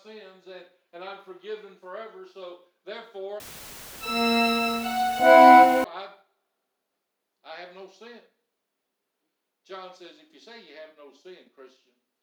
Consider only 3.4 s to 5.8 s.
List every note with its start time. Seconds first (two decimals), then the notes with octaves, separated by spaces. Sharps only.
4.04 A#3 E6
4.82 F#5
5.20 C4 E4 F#5